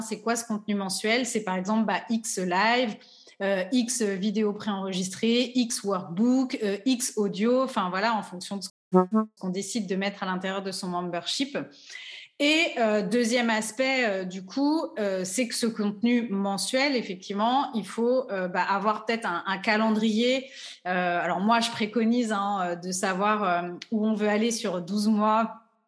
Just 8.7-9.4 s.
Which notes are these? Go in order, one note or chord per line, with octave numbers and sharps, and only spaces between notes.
F#3
A3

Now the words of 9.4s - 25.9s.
qu'on décide de mettre à l'intérieur de son membership. Et euh, deuxième aspect, du coup, c'est que ce contenu mensuel, effectivement, il faut bah, avoir peut-être un, un, calendrier. alors moi, je préconise hein, de savoir où on veut aller sur 12 mois